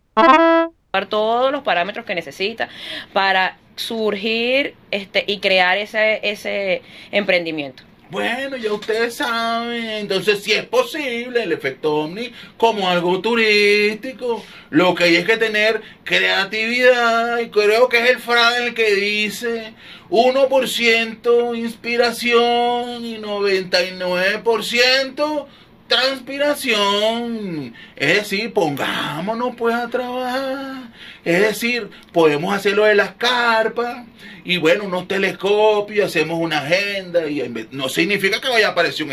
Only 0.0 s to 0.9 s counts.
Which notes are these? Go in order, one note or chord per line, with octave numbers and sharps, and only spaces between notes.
A3
E4
C4
D#4
E4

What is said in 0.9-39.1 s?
dar todos los parámetros que necesita para surgir este y crear ese, ese emprendimiento. Bueno, ya ustedes saben, entonces si es posible el efecto ovni como algo turístico, lo que hay es que tener creatividad y creo que es el Fran el que dice 1% inspiración y 99% transpiración. Es decir, pongámonos pues a trabajar. Es decir, podemos hacerlo de las carpas y bueno, unos telescopios, hacemos una agenda y no significa que vaya a aparecer un